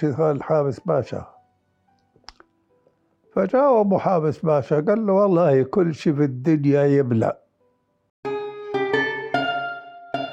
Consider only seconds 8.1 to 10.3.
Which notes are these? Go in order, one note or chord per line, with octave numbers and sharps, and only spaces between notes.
G#4
G4
A4
F5
F5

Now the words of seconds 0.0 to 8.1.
سأل حابس باشا. فجاوب حابس باشا قال له والله كل شيء في الدنيا يبلع